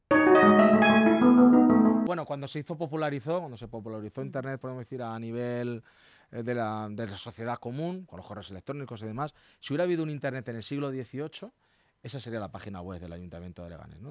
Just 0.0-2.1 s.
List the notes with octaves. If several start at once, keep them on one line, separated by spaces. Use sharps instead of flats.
D#4 C#5
F#4
D#5
G#3
A3 E5
A3
G#5
A3
E4
B3
B3
D#4
A3
A3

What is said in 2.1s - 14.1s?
Bueno, cuando se hizo popularizó, cuando se popularizó mm. Internet, podemos decir, a nivel de la, de la sociedad común, con los correos electrónicos y demás, si hubiera habido un Internet en el siglo XVIII, esa sería la página web del Ayuntamiento de Leganés, ¿no?